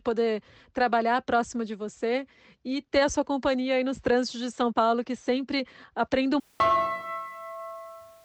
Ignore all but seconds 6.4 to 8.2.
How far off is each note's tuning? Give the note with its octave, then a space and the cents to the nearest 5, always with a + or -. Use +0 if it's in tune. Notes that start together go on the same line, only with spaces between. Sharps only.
E5 +10 C#6 -35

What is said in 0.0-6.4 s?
poder trabalhar próximo de você e ter a sua companhia aí nos trânsitos de São Paulo, que sempre aprendo